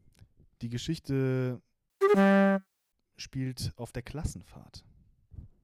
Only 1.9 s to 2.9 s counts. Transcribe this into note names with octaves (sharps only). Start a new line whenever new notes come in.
G4
G#4
G3